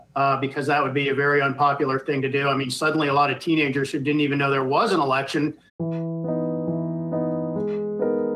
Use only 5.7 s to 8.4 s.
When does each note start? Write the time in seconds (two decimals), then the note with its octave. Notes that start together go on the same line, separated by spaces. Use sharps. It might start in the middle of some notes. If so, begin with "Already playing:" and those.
5.80 E3
6.24 B3 D#4
6.67 E3
7.12 B3 D#4
7.56 G#3
7.99 B3 D#4 A#4